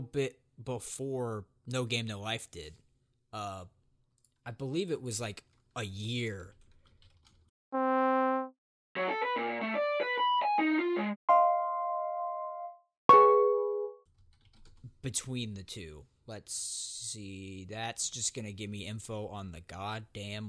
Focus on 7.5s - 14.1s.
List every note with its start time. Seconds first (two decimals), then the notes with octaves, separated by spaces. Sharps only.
7.74 C4
8.96 F#3
9.08 A4
9.23 B4
9.36 A#2
9.62 A3
9.75 D5
10.00 B4
10.18 B5
10.42 G#5
10.59 D#4
10.79 F4
10.96 G#3
11.29 D#5 F5 C6
13.09 G#4 B4 C#6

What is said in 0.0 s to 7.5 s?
bit before No Game, No Life did. Uh, I believe it was like a year